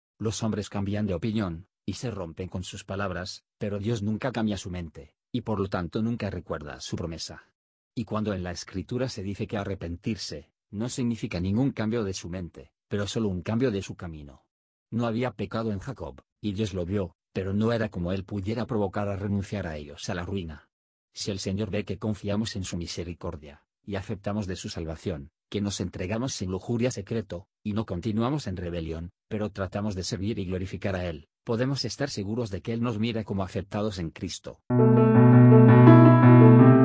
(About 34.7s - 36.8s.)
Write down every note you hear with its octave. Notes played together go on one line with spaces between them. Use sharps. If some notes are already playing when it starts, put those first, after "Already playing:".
Already playing: B2
A3
A3
B2
B2
A3
B2
E4
E4
B2
A3
C3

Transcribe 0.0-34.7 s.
Los hombres cambian de opinión, y se rompen con sus palabras, pero Dios nunca cambia su mente, y por lo tanto nunca recuerda su promesa. Y cuando en la escritura se dice que arrepentirse, no significa ningún cambio de su mente, pero solo un cambio de su camino. No había pecado en Jacob, y Dios lo vio, pero no era como él pudiera provocar a renunciar a ellos a la ruina. Si el Señor ve que confiamos en su misericordia, y aceptamos de su salvación, que nos entregamos sin lujuria secreto, y no continuamos en rebelión, pero tratamos de servir y glorificar a Él, podemos estar seguros de que Él nos mira como aceptados en Cristo,